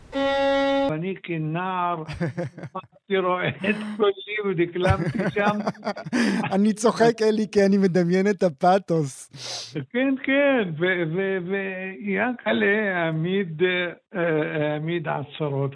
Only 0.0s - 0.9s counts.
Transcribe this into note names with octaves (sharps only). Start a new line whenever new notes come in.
C#4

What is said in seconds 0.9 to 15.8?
אני כנער, רואה את קולי ודקלמתי שם. אני צוחק, אלי, כי אני מדמיין את הפאתוס. כן, כן, ויענקלה העמיד, אה, העמיד עצרות